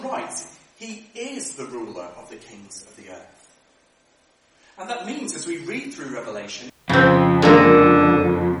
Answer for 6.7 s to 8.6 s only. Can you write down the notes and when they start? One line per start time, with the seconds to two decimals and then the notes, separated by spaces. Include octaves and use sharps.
6.90 F2 C#3 C4
7.42 D3 G#3 A#3 A#4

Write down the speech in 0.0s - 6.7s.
writes, he is the ruler of the kings of the earth. And that means as we read through Revelation,